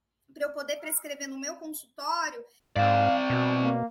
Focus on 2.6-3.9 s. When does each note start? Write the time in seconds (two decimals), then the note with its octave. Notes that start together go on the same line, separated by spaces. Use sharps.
2.76 G#2 C4 D5 F5
3.30 B2 F#4
3.62 A#3